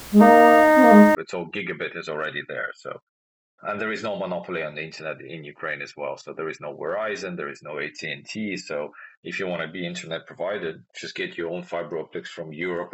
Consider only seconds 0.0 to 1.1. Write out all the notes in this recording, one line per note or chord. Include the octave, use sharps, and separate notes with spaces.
G#3
A#3 D#4
C4
A#3
G#3